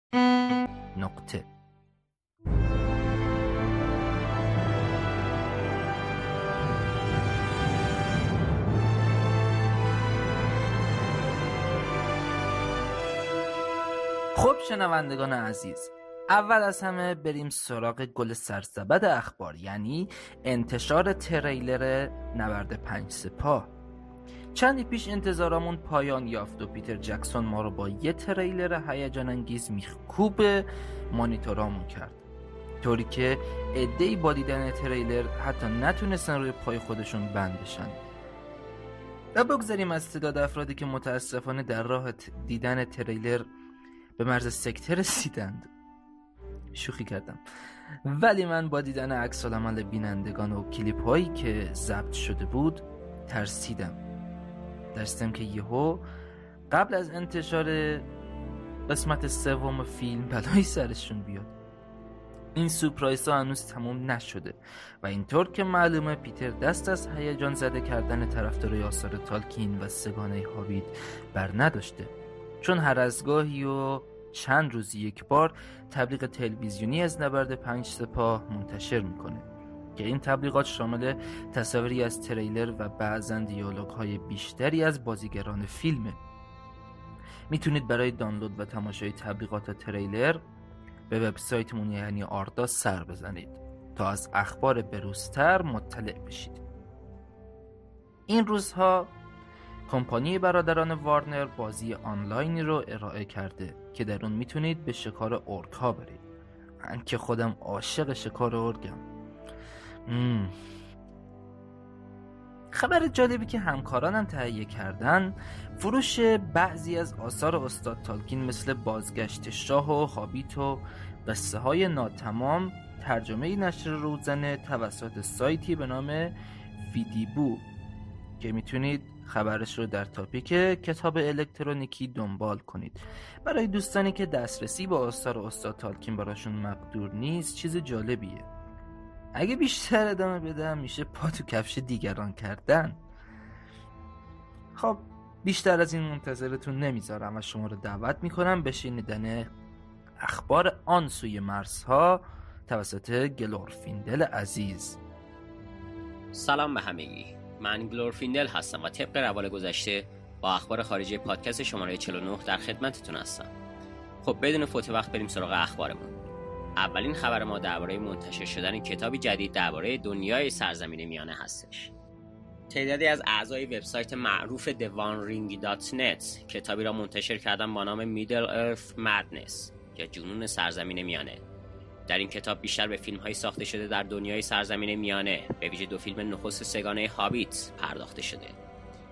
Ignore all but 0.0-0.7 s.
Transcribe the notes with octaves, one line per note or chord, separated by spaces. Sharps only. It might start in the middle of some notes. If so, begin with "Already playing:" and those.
B3